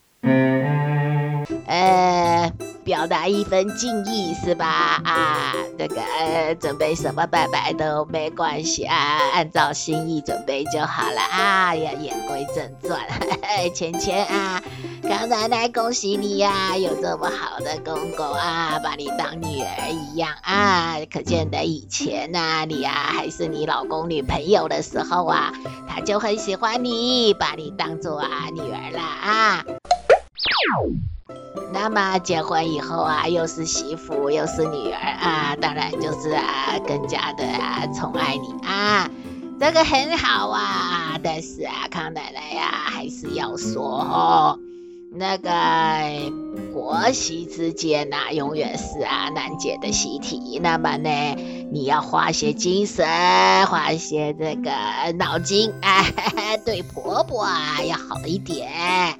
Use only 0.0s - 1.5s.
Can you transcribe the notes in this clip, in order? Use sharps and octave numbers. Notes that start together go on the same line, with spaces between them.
C3
D3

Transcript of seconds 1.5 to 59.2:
呃，表达一份敬意是吧？啊，这个准备什么拜拜都没关系啊，按照心意准备就好了啊。呀，言归正传，钱钱啊。康奶奶，恭喜你呀，有这么好的公公啊，把你当女儿一样啊！可见得以前呐，你呀还是你老公女朋友的时候啊，他就很喜欢你，把你当做啊女儿了啊。那么结婚以后啊，又是媳妇又是女儿啊，当然就是啊更加的啊宠爱你啊，这个很好啊。但是啊，康奶奶呀还是要说哦。那个婆媳之间呐、啊，永远是啊难解的习题。那么呢，你要花些精神，花些这个脑筋，哎，对婆婆啊要好一点。